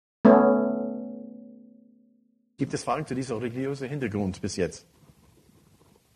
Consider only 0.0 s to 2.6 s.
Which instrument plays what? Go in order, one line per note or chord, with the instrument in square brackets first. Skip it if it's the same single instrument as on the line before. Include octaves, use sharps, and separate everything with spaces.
[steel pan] A3 B3 C#4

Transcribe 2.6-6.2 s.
Gibt es Fragen zu diesem religiösen Hintergrund bis jetzt?